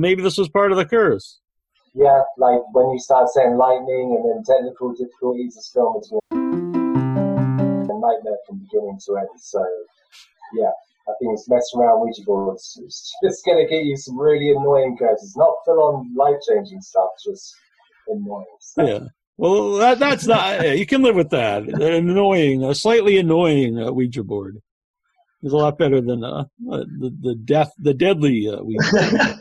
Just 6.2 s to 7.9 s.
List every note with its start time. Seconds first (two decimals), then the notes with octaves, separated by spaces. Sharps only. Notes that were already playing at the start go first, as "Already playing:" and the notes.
6.31 C4 E4
6.52 F3
6.74 C4 E4
6.95 C3
7.16 G3 C#4
7.37 C3
7.58 G3 C#4